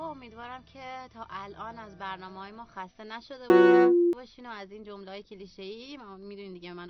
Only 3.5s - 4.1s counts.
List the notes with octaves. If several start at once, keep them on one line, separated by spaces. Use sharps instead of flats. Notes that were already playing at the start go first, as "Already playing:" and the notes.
Already playing: F#3 B3 F4 F#4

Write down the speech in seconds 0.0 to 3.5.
امیدوارم که تا الان از برنامه های ما خسته نشده